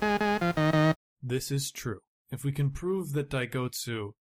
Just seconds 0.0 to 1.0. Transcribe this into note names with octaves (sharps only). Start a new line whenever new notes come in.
G#3
G#3
F3
D#3
D#3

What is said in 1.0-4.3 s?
This is true. If we can prove that Daigotsu